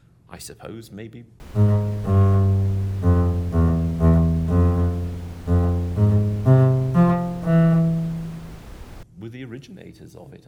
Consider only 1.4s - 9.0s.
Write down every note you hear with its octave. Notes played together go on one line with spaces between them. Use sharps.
G#2
G2
F2
E2
E2
F2
F2
G#2
C3
F3
E3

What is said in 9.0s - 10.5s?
were the originators of it.